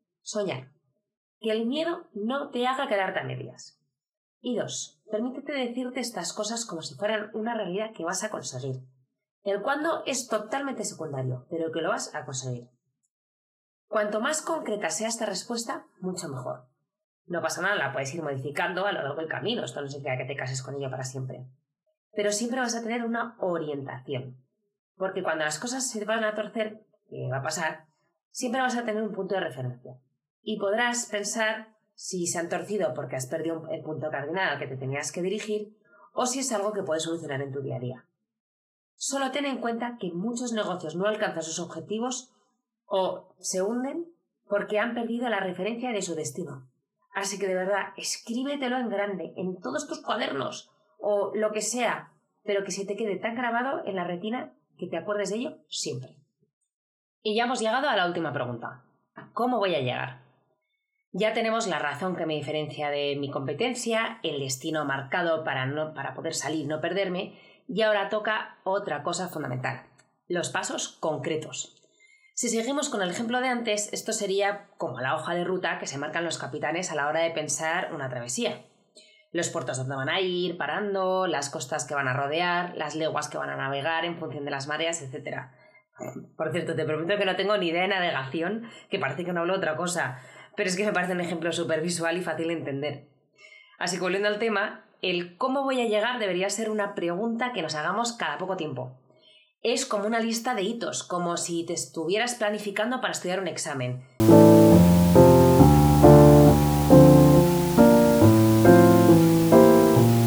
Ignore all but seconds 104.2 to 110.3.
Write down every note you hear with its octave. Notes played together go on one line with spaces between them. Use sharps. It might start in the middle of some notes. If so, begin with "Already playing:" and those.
Already playing: A2
E3 A3 D4
F2
C3 F3
D2
D3 A3 D4 F4
D2
D3 F3 C4
F3
A#3 D4
A2
F3 C4 F4 C5
E3
A#3 E4 G4 C5
A#2